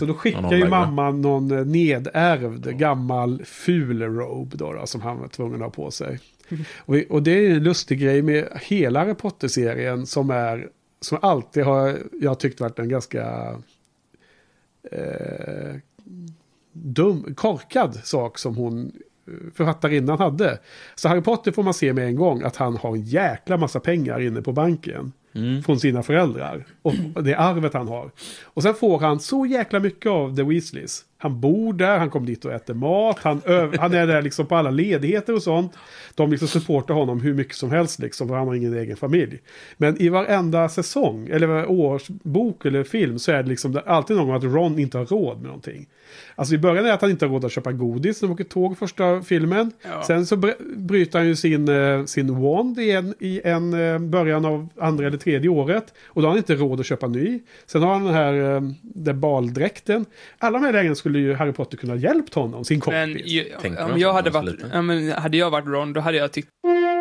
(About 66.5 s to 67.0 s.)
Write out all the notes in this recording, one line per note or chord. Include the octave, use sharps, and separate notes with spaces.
F4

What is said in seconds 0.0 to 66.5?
Så då skickar ju mamman någon eh, nedärvd gammal ful robe då, då som han var tvungen att ha på sig. Och, och det är en lustig grej med hela Harry Potter-serien som är som alltid har jag tyckt varit en ganska eh, dum, korkad sak som hon eh, författarinnan hade. Så Harry Potter får man se med en gång att han har en jäkla massa pengar inne på banken. Från sina föräldrar. Och det arvet han har. Och sen får han så jäkla mycket av The Weasleys. Han bor där, han kommer dit och äter mat. Han, han är där liksom på alla ledigheter och sånt. De liksom supportar honom hur mycket som helst liksom. För han har ingen egen familj. Men i varenda säsong, eller årsbok eller film så är det liksom alltid någon gång att Ron inte har råd med någonting. Alltså i början är det att han inte har råd att köpa godis när de åker tåg första filmen. Ja. Sen så br- bryter han ju sin, eh, sin wand i en, i en eh, början av andra eller tredje året. Och då har han inte råd att köpa ny. Sen har han den här eh, den baldräkten. Alla de här lägena skulle ju Harry Potter kunna hjälpt honom, sin kompis. Men ju, om jag så hade varit, ja, men hade jag varit Ron, då hade jag tyckt